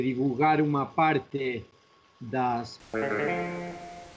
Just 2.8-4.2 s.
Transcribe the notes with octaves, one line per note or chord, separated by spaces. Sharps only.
A2
C#3
G#2
D3
F3